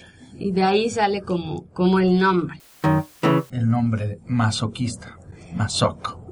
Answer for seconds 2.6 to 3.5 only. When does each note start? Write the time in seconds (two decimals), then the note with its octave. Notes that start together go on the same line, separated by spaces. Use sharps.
2.84 F#2 D#3
3.23 C#3 E3 A3